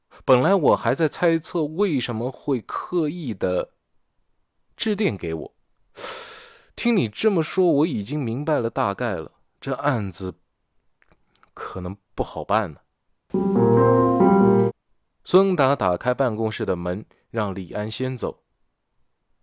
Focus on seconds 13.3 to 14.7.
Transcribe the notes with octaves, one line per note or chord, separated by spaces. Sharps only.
G3
A#2
C4
F4
G3
A#2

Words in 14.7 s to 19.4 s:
孙达打开办公室的门，让李安先走。